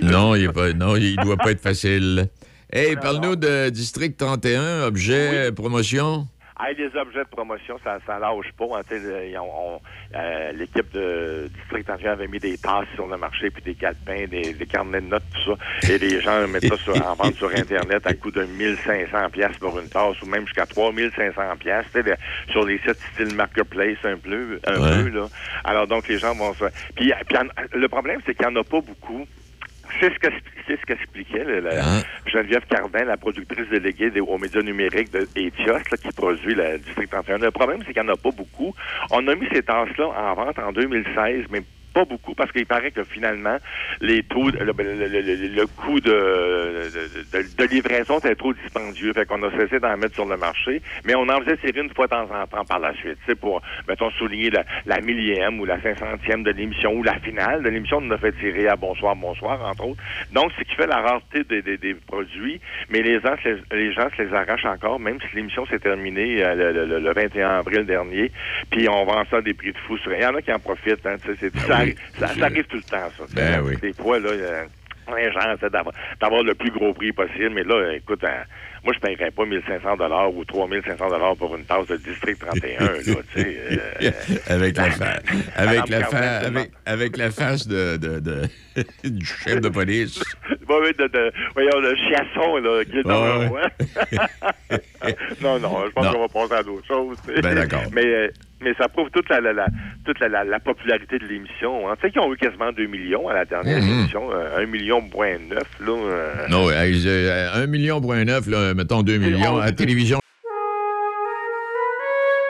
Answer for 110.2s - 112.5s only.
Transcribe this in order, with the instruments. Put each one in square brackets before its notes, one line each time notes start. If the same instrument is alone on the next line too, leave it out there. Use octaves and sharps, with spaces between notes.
[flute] A#4
G#4
A#4
A#4
B4
C#5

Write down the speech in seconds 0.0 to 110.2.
là. Non, il est pas, non, il doit pas être facile. Hey, parle-nous de District 31, objet, promotion? Hey, les objets de promotion, ça, ça lâche pas. hein, euh, euh, L'équipe de District 31 avait mis des tasses sur le marché, puis des calepins, des, des carnets de notes, tout ça. Et les gens mettent ça sur, en vente sur Internet à coût de 1500 pièces pour une tasse, ou même jusqu'à 3500 pièces. Sur les sites style Marketplace un peu, un Ouais. peu là. Alors donc les gens vont se... Puis, puis en- le problème, c'est qu'il n'y en a pas beaucoup. C'est ce que c'est ce qu'expliquait la- Ah. Geneviève Cardin, la productrice déléguée des- aux médias numériques de Etios, là, qui produit le District 31. Le problème, c'est qu'il n'y en a pas beaucoup. On a mis ces tasses-là en vente en 2016, mais pas beaucoup, parce qu'il paraît que finalement, les taux, le, le- le- le- le coût de, de, de- de livraison était trop dispendieux. Fait qu'on a cessé d'en mettre sur le marché, mais on en faisait tirer une fois de temps en temps par la suite. C'est pour, mettons, souligner la, la millième ou la 500e de l'émission ou la finale de l'émission, on en a fait tirer à Bonsoir, Bonsoir, entre autres. Donc, ce qui fait la rareté des, des- des produits, mais les gens, se les, les gens se les arrachent encore, même si l'émission s'est terminée euh, le, le- le- le 21 avril dernier, puis on vend ça à des prix de fou. sur- Il y en a qui en profitent, hein, tu sais, c'est- ça, arrive- ça, tout le temps, ça. Ben oui. Des fois, là, euh, les gens essaient d'avoir, le plus gros prix possible, mais là, écoute, hein, moi, je ne paierais pas 1500 dollars ou 3500 dollars pour une tasse de District 31, là, tu sais. euh, avec la fa- avec la fa- avec, avec la face de, de- de- du chef de police. Ouais, ouais, de, de- voyons, le chiasson, là, qui est dans Ouais, le roi. non, non, je pense qu'on va passer à d'autres choses. Ben, d'accord. Mais, euh, mais ça prouve toute la, la, la- toute la, la, la popularité de l'émission. hein. Tu sais qu'ils ont eu quasiment 2 millions à la dernière Mhm. émission. euh, 1 million point neuf, là. euh, Non, hey, euh, 1 million point neuf, là, mettons 2 millions, à la télévision